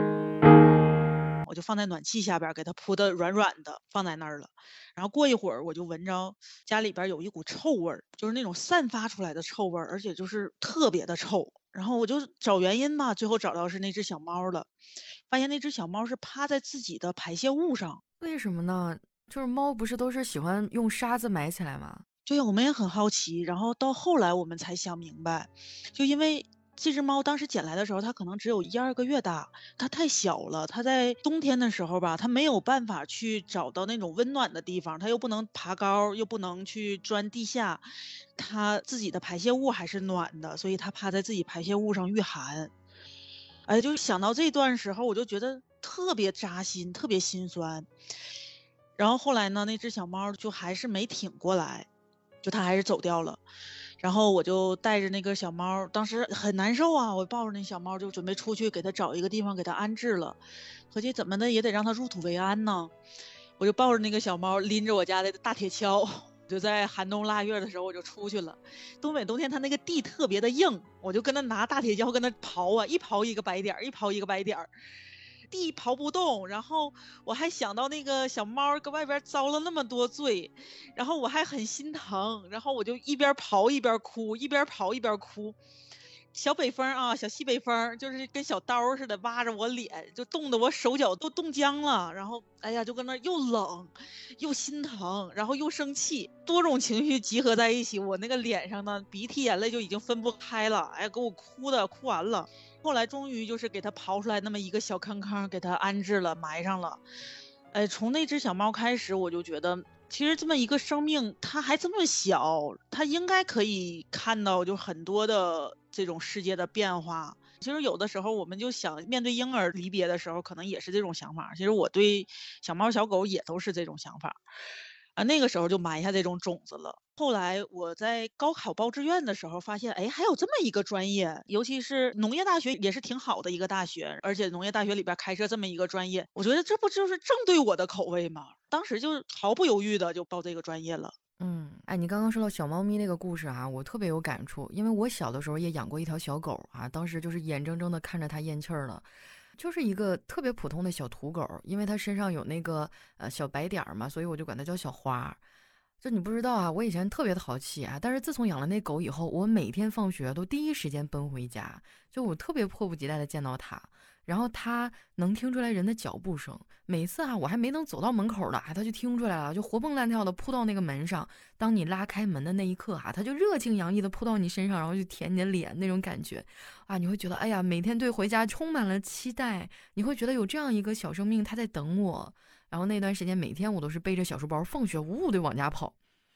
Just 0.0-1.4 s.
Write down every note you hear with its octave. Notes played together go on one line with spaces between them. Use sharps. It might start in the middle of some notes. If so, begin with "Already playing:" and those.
Already playing: D#3 G#3
D#2 D#3 A#3 G#4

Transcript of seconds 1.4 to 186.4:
我就放在暖气下边，给它铺的软软的，放在那儿了。然后过一会儿，我就闻着家里边有一股臭味儿，就是那种散发出来的臭味儿，而且就是特别的臭。然后我就找原因嘛，最后找到是那只小猫了，发现那只小猫是趴在自己的排泄物上。为什么呢？就是猫不是都是喜欢用沙子埋起来吗？对，我们也很好奇。然后到后来我们才想明白，就因为。这只猫当时捡来的时候，它可能只有一二个月大，它太小了。它在冬天的时候吧，它没有办法去找到那种温暖的地方，它又不能爬高，又不能去钻地下，它自己的排泄物还是暖的，所以它趴在自己排泄物上御寒。哎，就想到这段时候，我就觉得特别扎心，特别心酸。然后后来呢，那只小猫就还是没挺过来，就它还是走掉了。然后我就带着那个小猫，当时很难受啊，我抱着那小猫就准备出去给它找一个地方给它安置了，合计怎么的也得让它入土为安呢。我就抱着那个小猫，拎着我家的大铁锹，就在寒冬腊月的时候我就出去了。东北冬天它那个地特别的硬，我就跟它拿大铁锹跟它刨啊，一刨一个白点儿，一刨一个白点儿。地刨不动，然后我还想到那个小猫搁外边遭了那么多罪，然后我还很心疼，然后我就一边刨一边哭，一边刨一边哭。小北风啊，小西北风，就是跟小刀似的挖着我脸，就冻得我手脚都冻僵了。然后，哎呀，就搁那又冷，又心疼，然后又生气，多种情绪集合在一起，我那个脸上呢，鼻涕眼泪就已经分不开了。哎，给我哭的，哭完了。后来终于就是给它刨出来那么一个小坑坑，给它安置了，埋上了。哎，从那只小猫开始，我就觉得，其实这么一个生命，它还这么小，它应该可以看到就很多的。这种世界的变化，其实有的时候我们就想面对婴儿离别的时候，可能也是这种想法。其实我对小猫小狗也都是这种想法，啊，那个时候就埋下这种种子了。后来我在高考报志愿的时候发现，哎，还有这么一个专业，尤其是农业大学也是挺好的一个大学，而且农业大学里边开设这么一个专业，我觉得这不就是正对我的口味吗？当时就毫不犹豫的就报这个专业了。嗯，哎，你刚刚说到小猫咪那个故事啊，我特别有感触，因为我小的时候也养过一条小狗啊，当时就是眼睁睁的看着它咽气儿了，就是一个特别普通的小土狗，因为它身上有那个呃小白点儿嘛，所以我就管它叫小花。就你不知道啊，我以前特别淘气啊，但是自从养了那狗以后，我每天放学都第一时间奔回家，就我特别迫不及待的见到它。然后它能听出来人的脚步声，每次啊，我还没能走到门口呢，它就听出来了，就活蹦乱跳的扑到那个门上。当你拉开门的那一刻，哈，它就热情洋溢的扑到你身上，然后就舔你的脸，那种感觉，啊，你会觉得，哎呀，每天对回家充满了期待。你会觉得有这样一个小生命，它在等我。然后那段时间，每天我都是背着小书包，放学呜呜的往家跑。